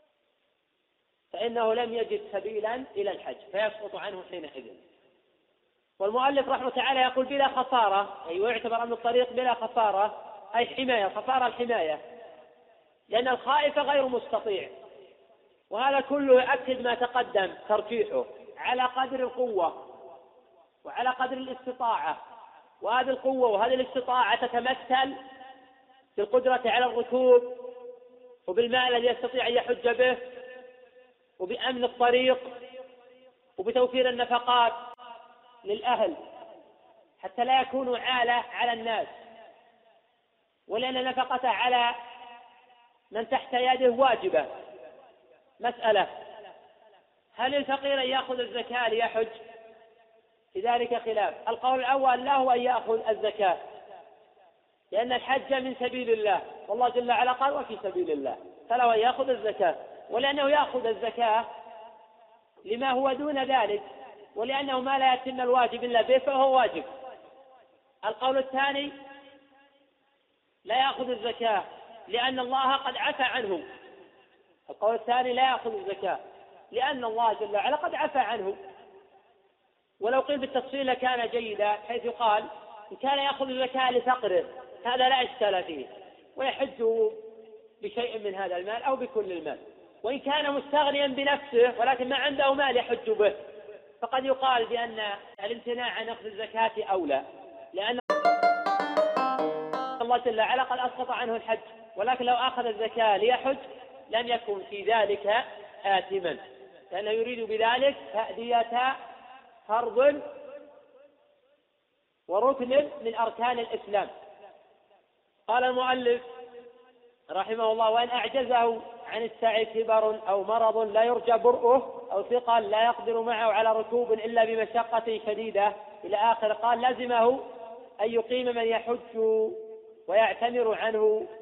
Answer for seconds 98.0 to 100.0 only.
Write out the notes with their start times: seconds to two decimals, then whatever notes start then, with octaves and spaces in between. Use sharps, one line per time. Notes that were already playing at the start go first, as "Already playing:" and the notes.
98.10 D5
98.25 F5
98.43 F5
98.66 G4
98.80 D4
98.97 D#5
99.17 C4
99.39 D#3
99.73 C4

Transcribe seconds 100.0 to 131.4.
الله جل وعلا قد أسقط عنه الحج. ولكن لو أخذ الزكاة ليحج لم يكن في ذلك آثما. لأنه يريد بذلك تأدية فرض وركن من أركان الإسلام. قال المؤلف رحمه الله وإن أعجزه عن السعي كبر أو مرض لا يرجى برؤه أو ثقل لا يقدر معه على ركوب إلا بمشقة شديدة. إلى آخر قال لزمه أن يقيم من يحج ويعتمر عنه